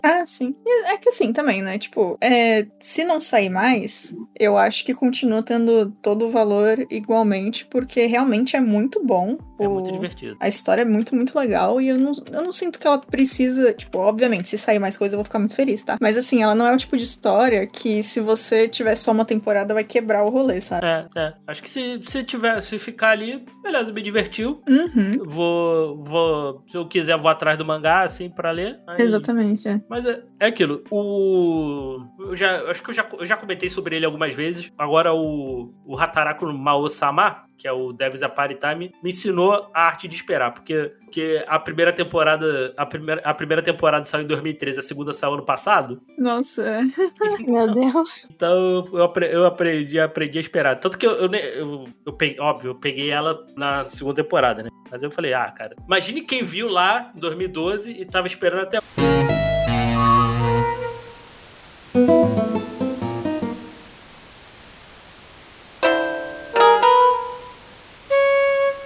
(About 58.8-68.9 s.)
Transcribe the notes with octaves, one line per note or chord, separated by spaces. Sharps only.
A#1 C#3 C#4 A#4 F5 G#5
G#1 D#5 E5
A#2 F#5
F4 C#6 D#6
A#4 B4 A#5
B3
E4
A2
A3
A4
C4
A#2
D#4
A#3
D3 E4 C5
G3 G#4 A#4
A#4 B4
C#5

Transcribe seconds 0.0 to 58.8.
Ah, sim. E É que assim também, né? Tipo, é, se não sair mais, eu acho que continua tendo todo o valor igualmente, porque realmente é muito bom. É muito divertido. A história é muito, muito legal e eu não, eu não sinto que ela precisa. Tipo, obviamente, se sair mais coisa eu vou ficar muito feliz, tá? Mas assim, ela não é o tipo de história que se você tiver só uma temporada vai quebrar o rolê, sabe? É, é. Acho que se, se tiver, se ficar ali, beleza, me divertiu. Uhum. Vou, vou, se eu quiser, vou atrás do mangá, assim, pra ler. Aí- Exatamente, é. Mas é, é aquilo. O. Eu já, acho que eu já, eu já comentei sobre ele algumas vezes. Agora, o, o Hataraku Mao-sama, que é o Devs a Time, me ensinou a arte de esperar. Porque, porque a primeira temporada. A primeira, a primeira temporada saiu em 2013, a segunda saiu ano passado. Nossa, é. Meu Deus. Então eu, eu aprendi, aprendi a esperar. Tanto que eu, eu, eu, eu peguei, óbvio, eu peguei ela na segunda temporada, né? Mas eu falei, ah, cara, imagine quem viu lá em 2012 e tava esperando até